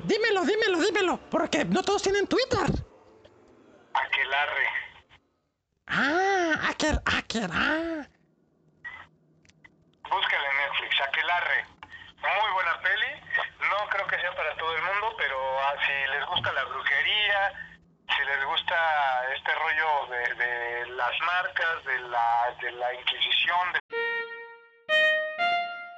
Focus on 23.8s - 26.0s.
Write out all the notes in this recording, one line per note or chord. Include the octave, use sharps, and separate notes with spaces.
A#4
D#5
F5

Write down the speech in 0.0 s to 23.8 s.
Dímelo, dímelo, dímelo, porque no todos tienen Twitter. Aquelarre. Ah, aquel, aquel, ah. Búscala en Netflix, Aquelarre. Muy buena peli. No creo que sea para todo el mundo, pero ah, si les gusta la brujería, si les gusta este rollo de, de las marcas, de la, de la Inquisición, de